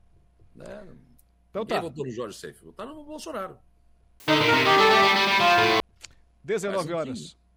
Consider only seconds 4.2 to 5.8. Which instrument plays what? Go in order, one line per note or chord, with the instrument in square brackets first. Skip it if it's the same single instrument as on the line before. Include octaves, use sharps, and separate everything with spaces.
[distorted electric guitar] D3 [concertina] D#4
[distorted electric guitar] A#2
[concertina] A#4
[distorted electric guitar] C3
[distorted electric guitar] D#3 [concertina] G4
[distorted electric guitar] G3 [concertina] A4
[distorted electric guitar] A3 [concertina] G4
[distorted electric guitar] G3
G3
G3
[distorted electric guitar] F3 [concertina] F4
[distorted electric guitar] A2